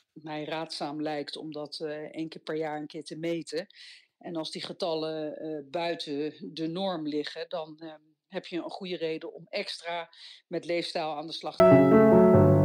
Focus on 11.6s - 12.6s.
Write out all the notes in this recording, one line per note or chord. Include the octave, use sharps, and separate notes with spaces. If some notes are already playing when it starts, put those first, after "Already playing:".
Already playing: F#3 E5
C#3
A3
F#3
G1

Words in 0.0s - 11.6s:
mij raadzaam lijkt om dat uh, één keer per jaar een keer te meten. En als die getallen uh, buiten de norm liggen, dan uh, heb je een goede reden om extra met leefstijl aan de slag